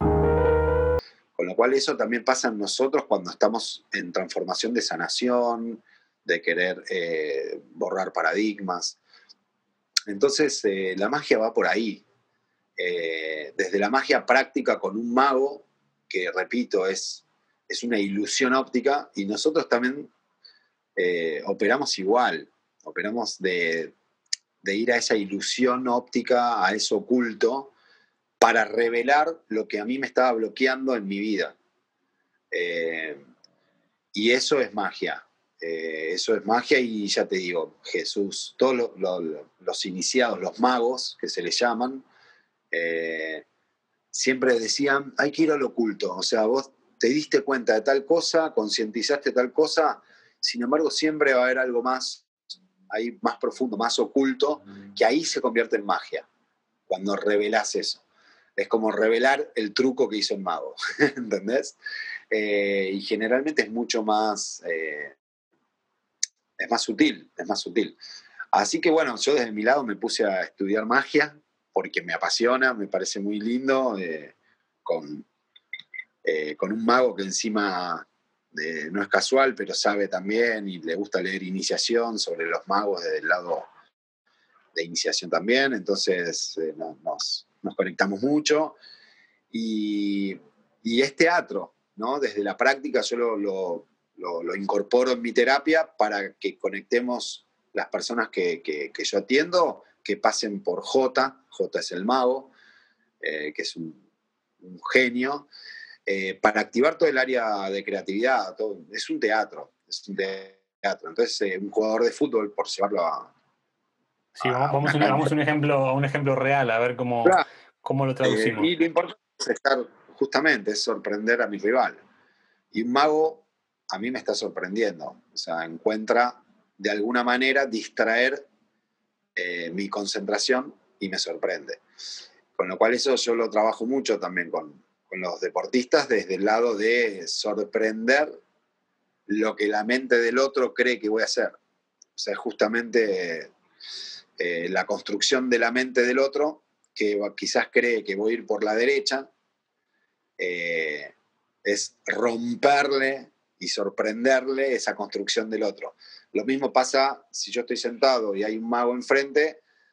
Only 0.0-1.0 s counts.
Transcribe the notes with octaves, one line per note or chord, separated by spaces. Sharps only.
D#2 D#3 G#4
A#4
B4
A#4
B4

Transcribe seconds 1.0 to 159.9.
Con lo cual eso también pasa en nosotros cuando estamos en transformación de sanación, de querer eh, borrar paradigmas. Entonces eh, la magia va por ahí. desde la magia práctica con un mago, que repito, es es una ilusión óptica y nosotros también eh, operamos igual, operamos de, ir a esa ilusión óptica, a eso oculto, para revelar lo que a mí me estaba bloqueando en mi vida. Eh, y eso es magia. Eh, eso es magia y ya te digo, Jesús, todos los iniciados, los magos que se les llaman, siempre decían, hay que ir al oculto. O sea, vos te diste cuenta de tal cosa, concientizaste tal cosa, sin embargo siempre va a haber algo más, ahí más profundo, más oculto, que ahí se convierte en magia, cuando revelás eso. Es como revelar el truco que hizo el mago, ¿entendés? Eh, y generalmente es mucho más, eh, es más sutil, es más sutil. Así que bueno, yo desde mi lado me puse a estudiar magia porque me apasiona, me parece muy lindo, eh, con eh, con un mago que encima no es casual, pero sabe también y le gusta leer iniciación sobre los magos desde el lado de iniciación también, entonces eh, nos, conectamos mucho. Y, es teatro, ¿no? Desde la práctica yo lo, lo, incorporo en mi terapia para que conectemos las personas que, yo atiendo, que pasen por J, J es el mago, eh, que es un genio, eh, para activar todo el área de creatividad. es un teatro, es un teatro. Entonces, eh, un jugador de fútbol, por llevarlo a... Sí, vamos, a un, ejemplo, un ejemplo real, a ver cómo, cómo lo traducimos. Eh, y lo importante es estar, justamente, es sorprender a mi rival. Y un mago a mí me está sorprendiendo. O sea, encuentra de alguna manera distraer mi concentración y me sorprende. Con lo cual eso yo lo trabajo mucho también con, con los deportistas desde el lado de sorprender lo que la mente del otro cree que voy a hacer. O sea, justamente eh, la construcción de la mente del otro, que quizás cree que voy a ir por la derecha, eh, es romperle y sorprenderle esa construcción del otro. Lo mismo pasa si yo estoy sentado y hay un mago enfrente,